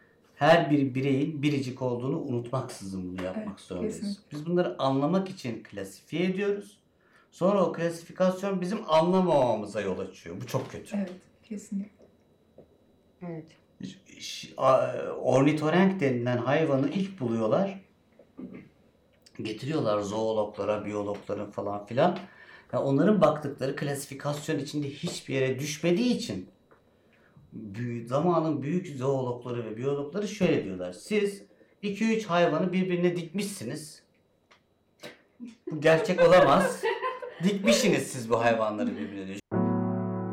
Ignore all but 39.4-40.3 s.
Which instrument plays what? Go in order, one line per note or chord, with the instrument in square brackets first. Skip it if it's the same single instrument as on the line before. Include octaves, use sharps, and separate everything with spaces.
[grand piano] A2 F#3 B3